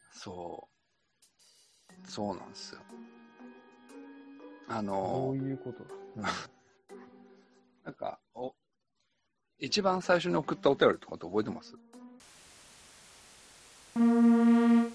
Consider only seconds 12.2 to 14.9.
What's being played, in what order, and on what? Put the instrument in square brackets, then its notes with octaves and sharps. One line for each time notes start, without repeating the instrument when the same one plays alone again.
[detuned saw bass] A#3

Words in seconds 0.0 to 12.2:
そう。そうなんですよ。あどのう、いうことだ？なんか、お、一番最初に送ったお便りとかって覚えてます？